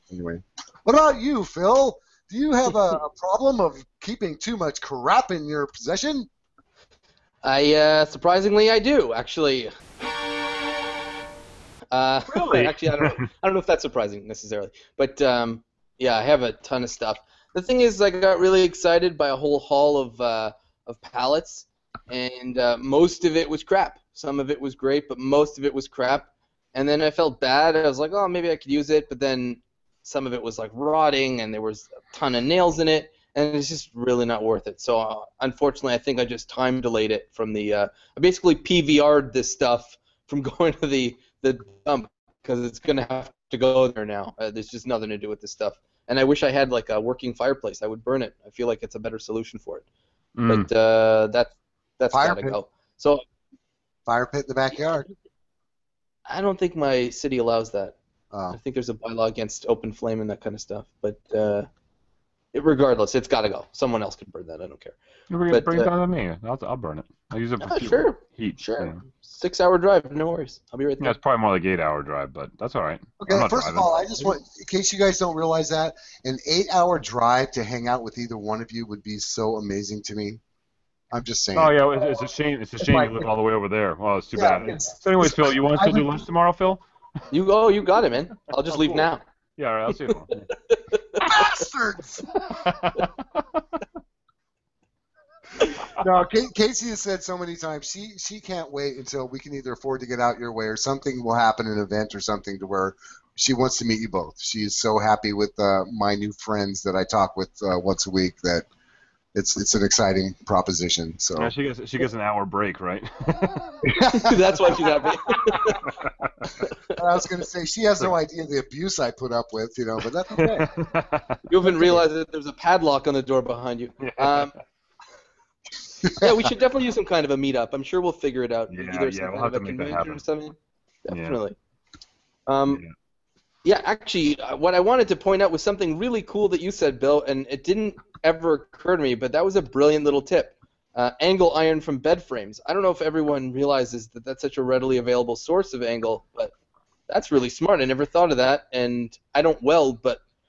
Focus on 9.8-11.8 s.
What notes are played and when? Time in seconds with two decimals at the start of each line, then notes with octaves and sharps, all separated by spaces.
10.01 D4 A#4 G5 C#6 G#6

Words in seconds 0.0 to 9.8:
anyway. What about you, Phil? Do you have a, a problem of keeping too much crap in your possession? I uh, surprisingly I do actually.